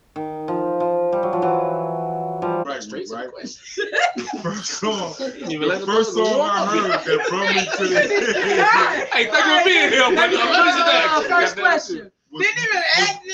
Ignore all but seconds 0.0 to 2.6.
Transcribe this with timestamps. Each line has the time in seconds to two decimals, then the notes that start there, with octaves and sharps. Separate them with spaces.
0.16 D#3
0.48 F3
0.80 F3
1.12 G3
1.23 F#3
1.33 F3
1.42 E3 F#3
2.42 F3 G3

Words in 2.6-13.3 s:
write with, right? The first song, Didn't even let the the first song I heard that brought me to the Hey, thank you for being here, Let buddy. I'm pleased to uh. First question. was- Didn't even was- act.